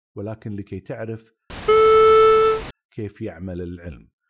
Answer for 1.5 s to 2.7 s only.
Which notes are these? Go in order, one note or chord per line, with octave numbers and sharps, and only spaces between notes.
A4